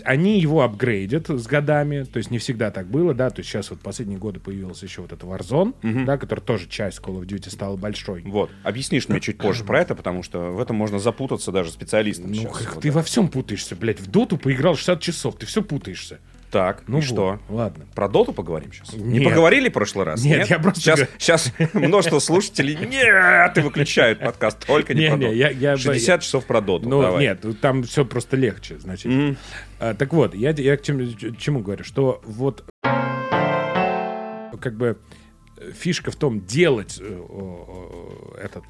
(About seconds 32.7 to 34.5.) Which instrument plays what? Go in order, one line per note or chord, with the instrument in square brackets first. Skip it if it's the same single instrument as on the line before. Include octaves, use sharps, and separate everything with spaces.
[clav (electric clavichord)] C3 A#3 C#4 [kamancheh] C5
[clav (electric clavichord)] A2 D3 F3 [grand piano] A4 A#4 E5
[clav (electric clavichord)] F#3 [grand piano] A3 G5 E7